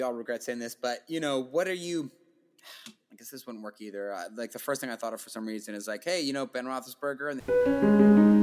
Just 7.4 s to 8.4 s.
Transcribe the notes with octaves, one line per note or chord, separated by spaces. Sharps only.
B4
C#4
G#3
G#3
D#4